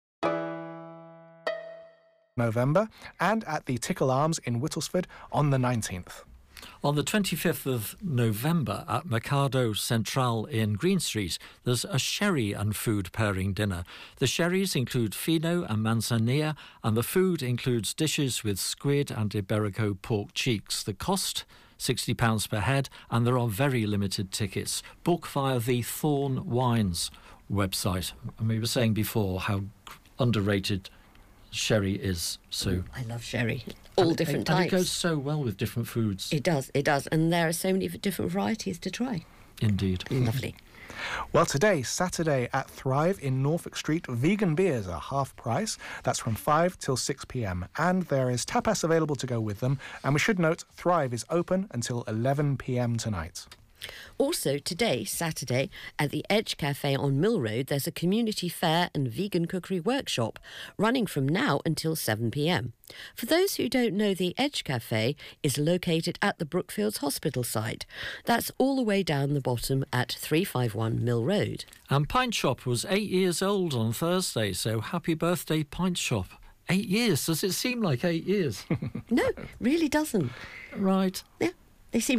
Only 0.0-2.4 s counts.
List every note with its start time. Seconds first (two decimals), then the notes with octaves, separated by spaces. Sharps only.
0.23 E3 E4 G#4 D5
1.47 D#5 E5